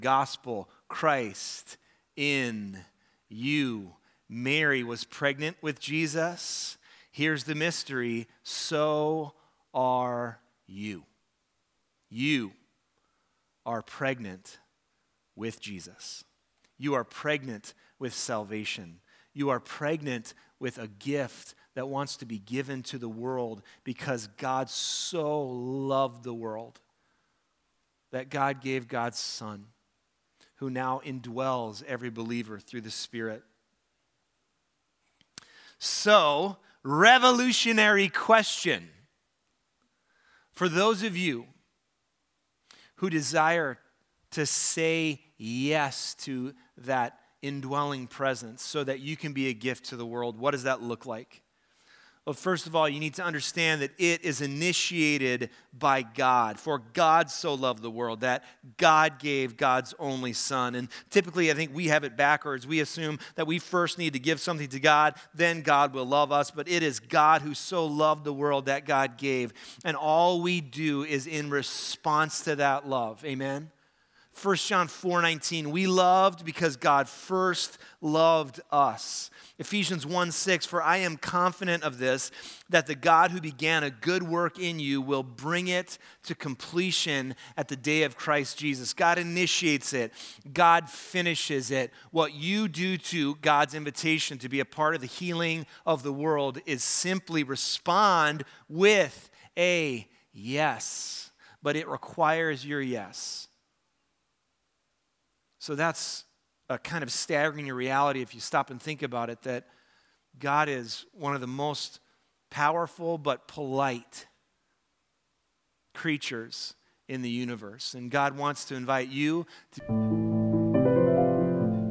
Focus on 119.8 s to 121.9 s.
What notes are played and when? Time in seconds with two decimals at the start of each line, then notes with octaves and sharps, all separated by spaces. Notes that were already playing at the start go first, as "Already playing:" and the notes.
Already playing: D5
119.89 A2
120.10 E3
120.31 A2
120.52 E3
120.74 C3 D5
120.85 B4
120.95 F3 C5
121.06 E5
121.16 C3 F5
121.38 F3
121.60 A2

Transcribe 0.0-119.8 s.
gospel Christ in you. Mary was pregnant with Jesus. Here's the mystery so are you. You are pregnant with Jesus. You are pregnant with salvation. You are pregnant with a gift that wants to be given to the world because God so loved the world that God gave God's Son, who now indwells every believer through the Spirit. So, revolutionary question for those of you who desire to say yes to that indwelling presence so that you can be a gift to the world, what does that look like? Well, first of all, you need to understand that it is initiated by God. For God so loved the world that God gave God's only Son. And typically, I think we have it backwards. We assume that we first need to give something to God, then God will love us. But it is God who so loved the world that God gave. And all we do is in response to that love. Amen? 1 John 4:19 we loved because God first loved us. Ephesians 1 6, for I am confident of this, that the God who began a good work in you will bring it to completion at the day of Christ Jesus. God initiates it, God finishes it. What you do to God's invitation to be a part of the healing of the world is simply respond with a yes, but it requires your yes. So that's a kind of staggering reality if you stop and think about it that God is one of the most powerful but polite creatures in the universe. And God wants to invite you to